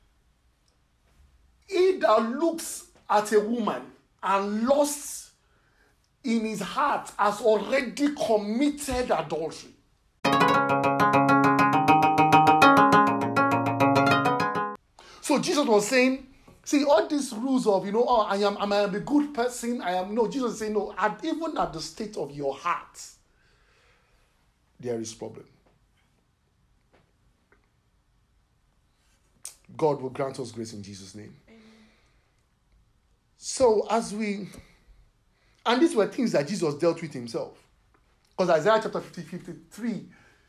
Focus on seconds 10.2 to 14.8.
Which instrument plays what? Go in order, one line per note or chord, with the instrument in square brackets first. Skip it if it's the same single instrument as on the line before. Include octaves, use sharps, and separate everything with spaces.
[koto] C#3 D#5
C#5
G#3 B4
C#5
C#4
C#3
C#3
G#3
C#3
C#4
G#3
G#3
D#3
D#3
D#3
D#3
D#3
D#3
C#4 D#5
G#3
G#3
A#2
A#2
C#4
A#2
A#2
C#3
C#3 F5
G#3 D#5 F5
B3 D#5
G#3 G#5
G#3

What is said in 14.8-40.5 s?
So Jesus was saying, See, all these rules of, you know, oh, I am, I am a good person, I am, no, Jesus is saying, no, at, even at the state of your heart, there is problem. God will grant us grace in Jesus' name. Amen. So, as we, and these were things that Jesus dealt with himself. Because Isaiah chapter 50, 53